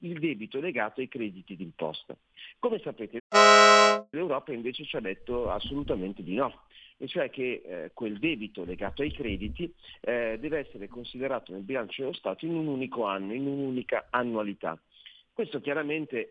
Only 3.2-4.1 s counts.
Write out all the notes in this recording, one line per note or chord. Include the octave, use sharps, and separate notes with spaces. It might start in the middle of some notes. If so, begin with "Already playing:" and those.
G#3 C5 E5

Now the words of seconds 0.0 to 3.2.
il debito legato ai crediti d'imposta. Come sapete